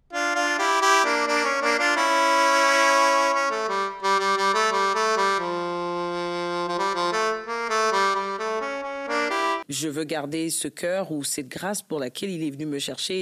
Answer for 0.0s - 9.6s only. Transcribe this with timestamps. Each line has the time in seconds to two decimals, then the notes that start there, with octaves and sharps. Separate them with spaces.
0.13 D4 F4
0.35 D4 F4
0.59 E4 G4
0.81 E4 G4
1.04 A#3 D4
1.27 A#3 D4
1.45 C#4
1.62 A#3 D4
1.79 D4 F4
1.96 C#4 E4
3.34 C#4
3.50 A3
3.68 G3
4.03 G3
4.19 G3
4.37 G3
4.54 A3
4.72 G3
4.95 A3
5.17 G3
5.40 F3
6.68 F3
6.78 G3
6.95 F3
7.12 A3
7.46 A#3
7.69 A3
7.92 G3
8.15 G3
8.39 A3
8.61 C#4
8.84 C#4
9.07 A#3 D4
9.30 E4 G4